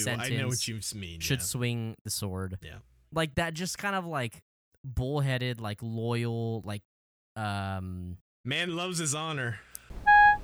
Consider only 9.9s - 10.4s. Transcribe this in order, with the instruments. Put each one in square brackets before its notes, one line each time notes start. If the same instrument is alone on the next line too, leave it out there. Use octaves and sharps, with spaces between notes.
[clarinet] G#5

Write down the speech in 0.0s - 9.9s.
I know what you mean. should yeah. swing the sword. Yeah. Like that just kind of like bullheaded, like loyal, like um Man loves his honor.